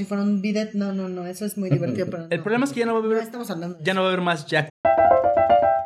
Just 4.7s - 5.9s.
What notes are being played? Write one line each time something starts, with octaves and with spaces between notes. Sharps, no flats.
E5 G5
E5 G5
F5
C5 E5
D5 F5
E5 G5
D5 F5
E5 G5